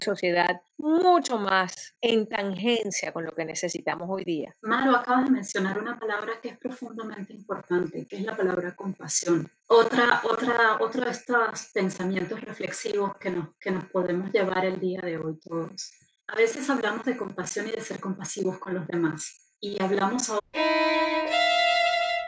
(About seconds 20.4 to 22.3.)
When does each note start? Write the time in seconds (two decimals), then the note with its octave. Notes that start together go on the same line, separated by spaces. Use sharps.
20.55 D#4 E4
21.28 E5 F5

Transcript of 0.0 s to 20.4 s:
sociedad mucho más en tangencia con lo que necesitamos hoy día. Malo, acabas de mencionar una palabra que es profundamente importante, que es la palabra compasión. Otra, otra, otro de estos pensamientos reflexivos que nos, que nos podemos llevar el día de hoy todos. A veces hablamos de compasión y de ser compasivos con los demás y hablamos a